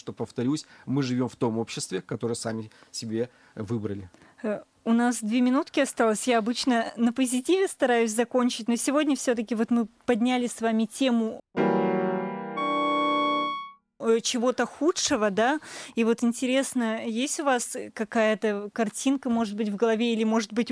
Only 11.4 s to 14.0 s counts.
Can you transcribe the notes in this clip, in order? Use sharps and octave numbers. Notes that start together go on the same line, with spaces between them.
E3 F#3 G3 A#3
D4 C#6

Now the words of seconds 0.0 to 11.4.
что, повторюсь, мы живем в том обществе, которое сами себе выбрали. Э, у нас две минутки осталось. Я обычно на позитиве стараюсь закончить, но сегодня все-таки вот мы подняли с вами тему